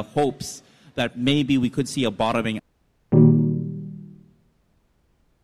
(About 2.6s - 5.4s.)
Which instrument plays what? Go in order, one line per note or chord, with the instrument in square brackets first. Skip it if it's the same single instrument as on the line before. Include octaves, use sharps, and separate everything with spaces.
[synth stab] A#2 D#3 F#3 G3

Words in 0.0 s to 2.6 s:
hopes that maybe we could see a bottoming